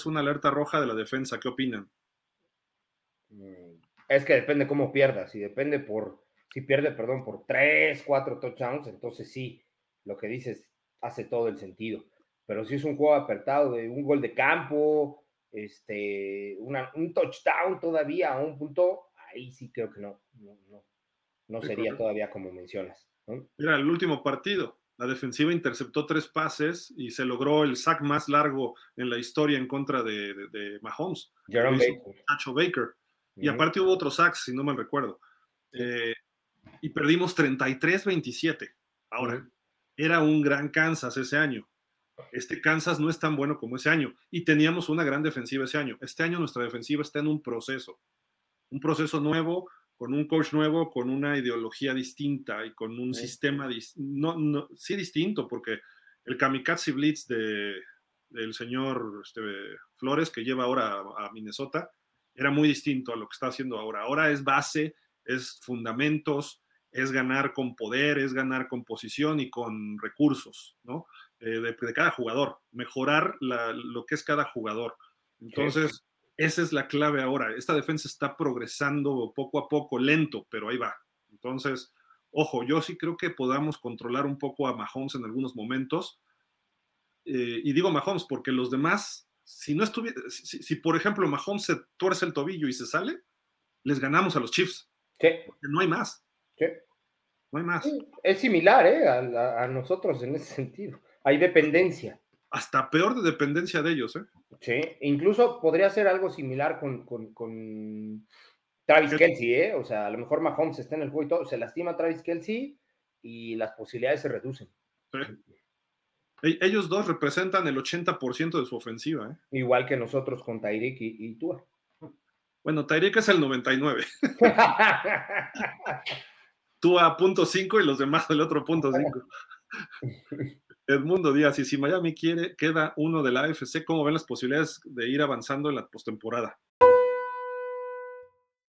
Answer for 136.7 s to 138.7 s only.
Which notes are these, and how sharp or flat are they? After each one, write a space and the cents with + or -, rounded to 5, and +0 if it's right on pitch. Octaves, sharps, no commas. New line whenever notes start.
B4 +10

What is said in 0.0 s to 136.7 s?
es una alerta roja de la defensa. ¿Qué opinan? Mm, es que depende cómo pierda. Si depende por, si pierde, perdón, por tres, cuatro touchdowns, entonces sí, lo que dices hace todo el sentido. Pero si es un juego apertado de un gol de campo, este, un touchdown todavía a un punto, ahí sí creo que no, no, no, sería todavía como mencionas. Mira, el último partido, la defensiva interceptó tres pases y se logró el sack más largo en la historia en contra de, Mahomes. Jerome Baker. Nacho Baker. Y aparte hubo otros sacks, si no me recuerdo. Eh, y perdimos 33-27. Ahora, era un gran Kansas ese año. Este Kansas no es tan bueno como ese año y teníamos una gran defensiva ese año. Este año nuestra defensiva está en un proceso, un proceso nuevo, con un coach nuevo, con una ideología distinta y con un sistema, no, no, sí distinto, porque el kamikaze blitz de, del señor este, Flores, que lleva ahora a, Minnesota, era muy distinto a lo que está haciendo ahora. Ahora es base, es fundamentos, es ganar con poder, es ganar con posición y con recursos, ¿no? Eh, de, cada jugador, mejorar lo que es cada jugador. Entonces, esa es la clave ahora. Esta defensa está progresando poco a poco, lento, pero ahí va. Entonces, ojo, yo sí creo que podamos controlar un poco a Mahomes en algunos momentos. Eh, y digo Mahomes porque los demás, si no estuviera, si, por ejemplo Mahomes se tuerce el tobillo y se sale, les ganamos a los Chiefs. Porque no hay más. No hay más. es similar ¿eh? a, nosotros en ese sentido hay dependencia. Hasta peor de dependencia de ellos, ¿eh? Sí, incluso podría ser algo similar con, con, Travis Kelsey, ¿eh? O sea, a lo mejor Mahomes está en el juego y todo, se lastima Travis Kelsey y las posibilidades se reducen. Ellos dos representan el 80% de su ofensiva, ¿eh? Igual que nosotros con Tyreek y, y Tua. Bueno, Tyreek es el 99. Tua punto 5 y los demás el otro punto 5. Edmundo Díaz, y si Miami quiere, queda uno de la AFC, ¿cómo ven las posibilidades de ir avanzando en la postemporada?